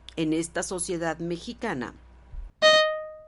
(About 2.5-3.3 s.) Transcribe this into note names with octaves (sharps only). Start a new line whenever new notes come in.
D#5